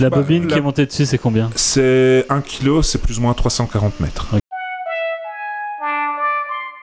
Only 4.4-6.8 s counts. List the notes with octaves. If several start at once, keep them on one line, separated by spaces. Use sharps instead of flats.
F#5
E5
G#5
D4
D5
C6